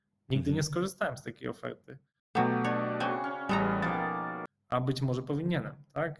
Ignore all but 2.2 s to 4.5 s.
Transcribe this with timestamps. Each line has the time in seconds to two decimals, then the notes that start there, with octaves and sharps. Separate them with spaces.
2.35 B2 F#3 A3 B3 G4
2.64 D4 C#5
3.00 C#3 C4 F#4 G#5 C#6
3.24 C#4
3.49 A1 G3 G#3 B3 G#4 A4 A#5
3.82 B2 D#3 F3 A#3 A6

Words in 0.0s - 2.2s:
Nigdy Mhm. nie skorzystałem z takiej oferty,